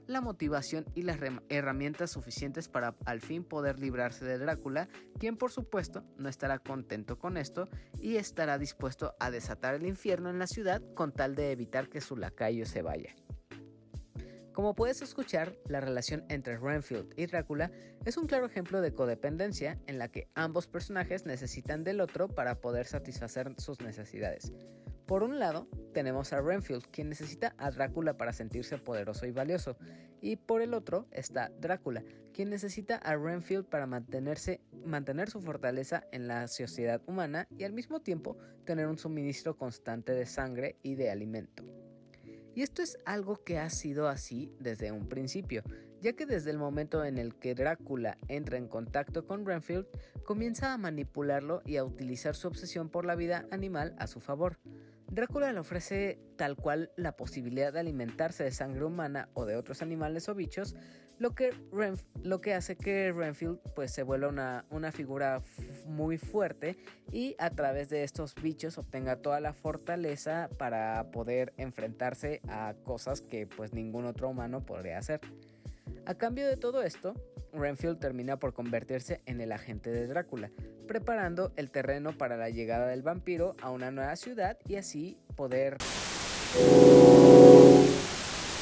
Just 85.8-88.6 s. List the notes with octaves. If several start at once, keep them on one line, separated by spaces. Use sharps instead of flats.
E2 G2 C#3 F3 F#4 B4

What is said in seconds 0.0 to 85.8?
la motivación y las herramientas suficientes para al fin poder librarse de Drácula, quien por supuesto no estará contento con esto y estará dispuesto a desatar el infierno en la ciudad con tal de evitar que su lacayo se vaya. Como puedes escuchar, la relación entre Renfield y Drácula es un claro ejemplo de codependencia en la que ambos personajes necesitan del otro para poder satisfacer sus necesidades. Por un lado, tenemos a Renfield, quien necesita a Drácula para sentirse poderoso y valioso, y por el otro está Drácula, quien necesita a Renfield para mantenerse, mantener su fortaleza en la sociedad humana y al mismo tiempo tener un suministro constante de sangre y de alimento. Y esto es algo que ha sido así desde un principio, ya que desde el momento en el que Drácula entra en contacto con Renfield, comienza a manipularlo y a utilizar su obsesión por la vida animal a su favor. Drácula le ofrece tal cual la posibilidad de alimentarse de sangre humana o de otros animales o bichos, lo que, lo que hace que Renfield pues, se vuelva una, una figura muy fuerte y a través de estos bichos obtenga toda la fortaleza para poder enfrentarse a cosas que pues ningún otro humano podría hacer. A cambio de todo esto, Renfield termina por convertirse en el agente de Drácula, preparando el terreno para la llegada del vampiro a una nueva ciudad y así poder